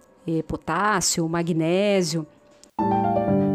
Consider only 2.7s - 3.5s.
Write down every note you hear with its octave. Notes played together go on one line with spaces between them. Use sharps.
A2 G3 A5
G5
F5
D5
G2 D3 G3